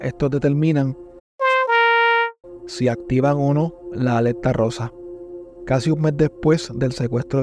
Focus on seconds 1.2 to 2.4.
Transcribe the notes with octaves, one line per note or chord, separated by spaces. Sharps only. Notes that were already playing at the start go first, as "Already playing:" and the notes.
C5
A#4